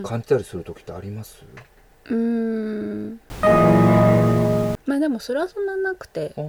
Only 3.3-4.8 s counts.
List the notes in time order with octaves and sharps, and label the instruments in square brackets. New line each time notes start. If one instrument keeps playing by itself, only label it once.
[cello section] A#2 E3 F#3 [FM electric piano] G#4 D#5